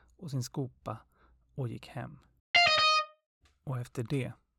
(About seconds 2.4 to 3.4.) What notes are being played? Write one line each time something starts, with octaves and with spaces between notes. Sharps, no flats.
F5
D#5
D#5